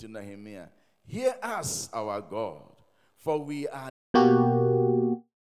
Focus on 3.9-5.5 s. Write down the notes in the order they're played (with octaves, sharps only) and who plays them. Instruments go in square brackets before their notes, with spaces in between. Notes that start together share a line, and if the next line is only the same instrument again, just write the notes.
[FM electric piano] B2 A#3 F#4 G4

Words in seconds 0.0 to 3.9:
to Nehemiah. Hear us, our God, for we are